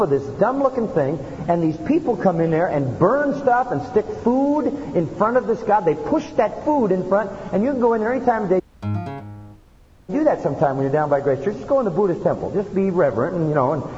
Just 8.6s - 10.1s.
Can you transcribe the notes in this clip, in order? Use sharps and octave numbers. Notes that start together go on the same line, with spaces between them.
G#2
F3
C#3
G#2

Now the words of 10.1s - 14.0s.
do that sometime when you're down by Grace Church. Just go in the Buddhist temple. Just be reverent and, you know, and,